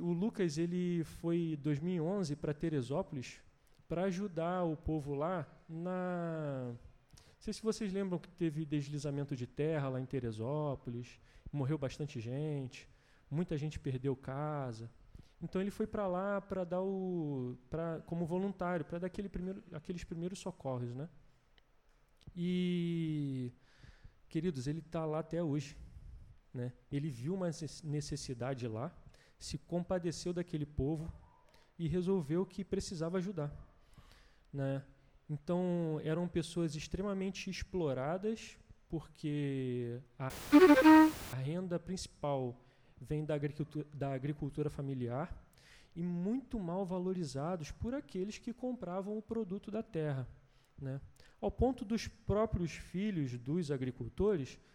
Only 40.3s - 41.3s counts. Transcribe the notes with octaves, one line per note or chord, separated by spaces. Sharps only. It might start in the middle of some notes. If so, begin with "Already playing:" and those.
D4
F#4
D4
C5
D#4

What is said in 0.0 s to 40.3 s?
o Lucas ele foi em 2011 para Teresópolis para ajudar o povo lá na. Sei se vocês lembram que teve deslizamento de terra lá em Teresópolis, morreu bastante gente, muita gente perdeu casa. Então ele foi para lá para dar o, pra, como voluntário, para dar aquele primeiro, aqueles primeiros socorros, né? E queridos, ele está lá até hoje, né? Ele viu uma necessidade lá, se compadeceu daquele povo e resolveu que precisava ajudar. Né? Então, eram pessoas extremamente exploradas, porque a